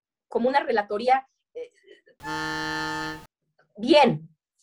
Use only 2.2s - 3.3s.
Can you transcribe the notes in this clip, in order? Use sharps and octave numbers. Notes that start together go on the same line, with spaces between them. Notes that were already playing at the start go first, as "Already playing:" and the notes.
D#3 A5